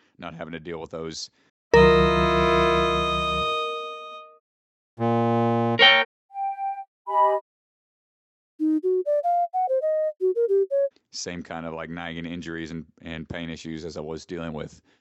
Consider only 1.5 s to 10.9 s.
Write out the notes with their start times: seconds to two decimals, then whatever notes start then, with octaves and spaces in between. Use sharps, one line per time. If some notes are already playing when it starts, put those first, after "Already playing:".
1.74 C#2 D#3 F#3 E4 F4 A#4 D#5
4.99 A#2
5.79 A#4 C#5 G5
6.31 G5
7.08 G4 D#5 G#5 B5
8.60 D#4
8.83 F#4
9.06 D5
9.23 F5
9.53 F#5
9.69 C5
9.82 D#5
10.21 F#4
10.35 A#4
10.49 G4
10.71 C#5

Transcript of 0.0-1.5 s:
not having to deal with those